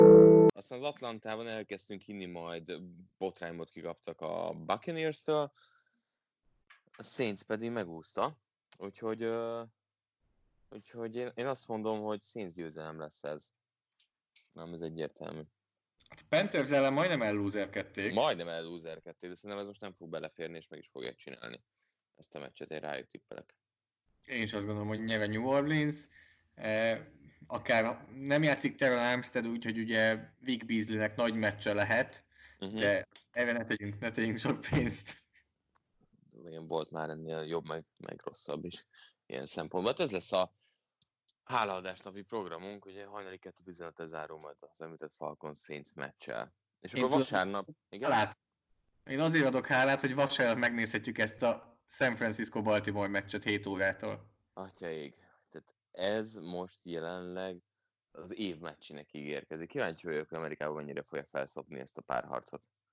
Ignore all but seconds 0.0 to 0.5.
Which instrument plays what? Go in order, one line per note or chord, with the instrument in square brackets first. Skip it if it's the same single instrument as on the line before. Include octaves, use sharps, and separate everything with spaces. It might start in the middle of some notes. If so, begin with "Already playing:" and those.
Already playing: [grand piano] E3 G3 A4 B4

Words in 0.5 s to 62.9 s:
Aztán az Atlantában elkezdtünk hinni, majd botrányot kikaptak a Buccaneers-től, a Saints pedig megúszta. Úgyhogy, úgyhogy én, én azt mondom, hogy Saints győzelem lesz ez. Nem, ez egyértelmű. Hát Panthers ellen majdnem ellúzerkedték. Majdnem ellúzerkedték, de szerintem ez most nem fog beleférni, és meg is fogják csinálni. Ezt a meccset én rájuk tippelek. Én is azt gondolom, hogy nyilván New Orleans. Eh, akár nem játszik Terrell Armstead úgy, hogy ugye Vic Beasleynek nagy meccse lehet, uh-huh. de erre ne tegyünk, ne tegyünk sok pénzt. Igen, volt már ennél jobb, meg, meg rosszabb is ilyen szempontból. Hát ez lesz a hálaadás napi programunk, ugye hajnali 2.15 záró majd az említett Falcon Saints meccsel. És Én akkor vasárnap... Igen? Hálát. Én azért adok hálát, hogy vasárnap megnézhetjük ezt a San Francisco-Baltimore meccset 7 órától. Atyaig ez most jelenleg az év meccsének ígérkezik. Kíváncsi vagyok, hogy Amerikában mennyire fogja felszopni ezt a párharcot.